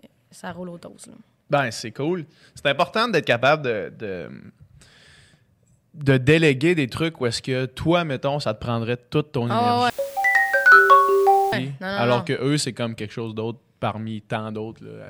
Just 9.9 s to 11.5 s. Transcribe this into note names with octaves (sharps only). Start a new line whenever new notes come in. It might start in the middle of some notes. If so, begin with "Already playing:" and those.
C#5
G5
B6
G5 A#6
C#5 G6
F#6
G4 E6
C#5 C#6
G4
G5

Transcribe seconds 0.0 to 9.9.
ça roule au toast, là. Ben, c'est cool. C'est important d'être capable de, de, de déléguer des trucs où est-ce que toi, mettons, ça te prendrait toute ton Ah